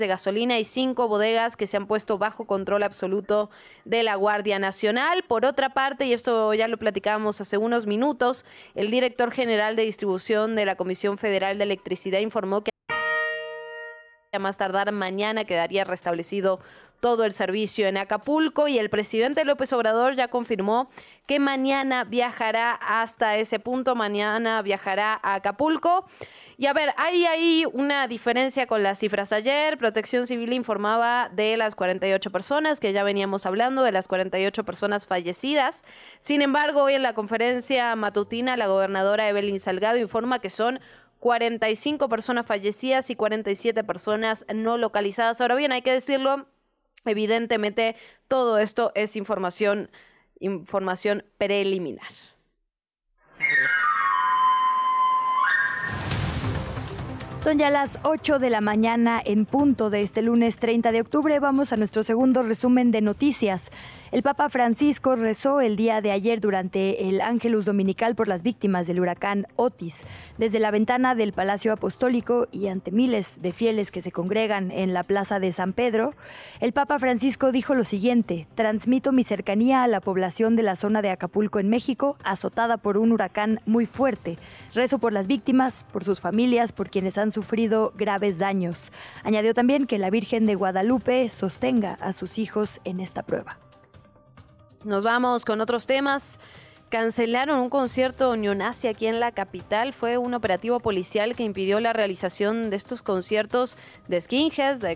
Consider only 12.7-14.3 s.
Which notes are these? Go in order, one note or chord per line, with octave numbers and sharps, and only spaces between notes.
A#4 D#5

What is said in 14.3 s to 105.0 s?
a más tardar mañana quedaría restablecido todo el servicio en Acapulco y el presidente López Obrador ya confirmó que mañana viajará hasta ese punto, mañana viajará a Acapulco. Y a ver, hay ahí una diferencia con las cifras ayer. Protección Civil informaba de las 48 personas que ya veníamos hablando, de las 48 personas fallecidas. Sin embargo, hoy en la conferencia matutina, la gobernadora Evelyn Salgado informa que son 45 personas fallecidas y 47 personas no localizadas. Ahora bien, hay que decirlo, Evidentemente, todo esto es información, información preliminar. Son ya las 8 de la mañana en punto de este lunes 30 de octubre. Vamos a nuestro segundo resumen de noticias. El Papa Francisco rezó el día de ayer durante el Ángelus Dominical por las víctimas del huracán Otis. Desde la ventana del Palacio Apostólico y ante miles de fieles que se congregan en la Plaza de San Pedro, el Papa Francisco dijo lo siguiente, transmito mi cercanía a la población de la zona de Acapulco en México, azotada por un huracán muy fuerte. Rezo por las víctimas, por sus familias, por quienes han sufrido graves daños. Añadió también que la Virgen de Guadalupe sostenga a sus hijos en esta prueba. Nos vamos con otros temas. Cancelaron un concierto neonazi aquí en la capital. Fue un operativo policial que impidió la realización de estos conciertos de skinheads, de